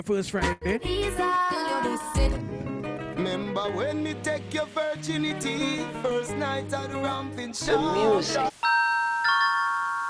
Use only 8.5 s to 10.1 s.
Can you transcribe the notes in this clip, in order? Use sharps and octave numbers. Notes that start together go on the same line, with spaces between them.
A#5 E6 G6
C#6 F6 A6
A6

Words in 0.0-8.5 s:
first Friday? Visa. When me take your virginity First night at the ramping The music